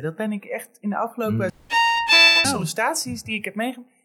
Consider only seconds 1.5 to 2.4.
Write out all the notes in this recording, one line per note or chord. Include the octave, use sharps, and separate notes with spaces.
A#5
E4 A5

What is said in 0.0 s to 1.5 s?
Dat ben ik echt in de afgelopen Mm.